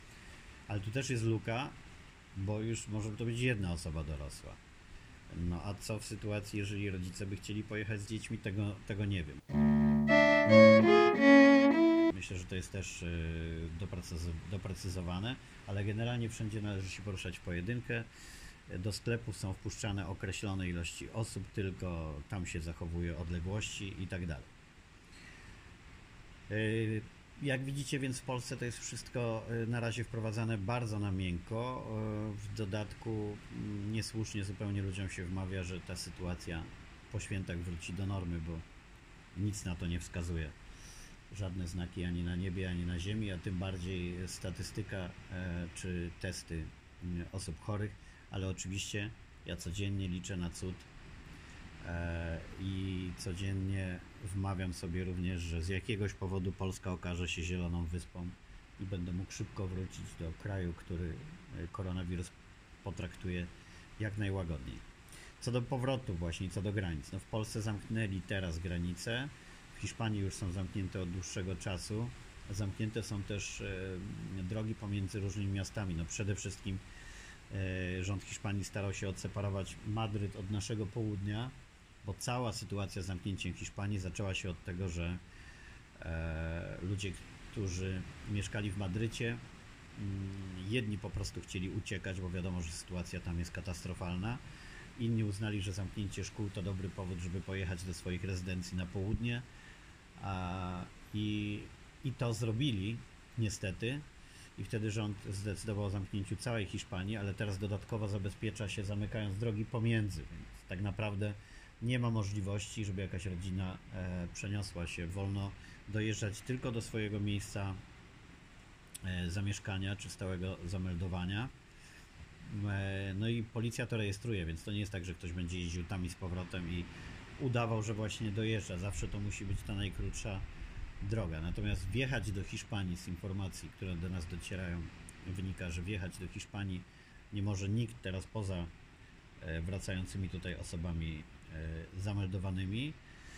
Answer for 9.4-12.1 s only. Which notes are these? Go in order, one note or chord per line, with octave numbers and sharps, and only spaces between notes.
D2
D4 E5
A2 C#5
F4 G#4
A#3 C#4
E4